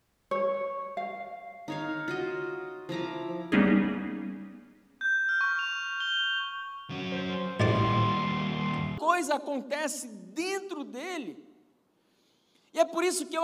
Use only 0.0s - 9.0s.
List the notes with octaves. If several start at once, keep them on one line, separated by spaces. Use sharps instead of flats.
C#5
F5
D#4 C#5 F5
F4 F#4 D#5
F3 E4 A#5 D6
G3 A#3 B3 C#4 D#4 G#4
G6
F6
C#6
F7
G7
F#3 C#4
C5
A1 D#2 G3 D5 C6 D6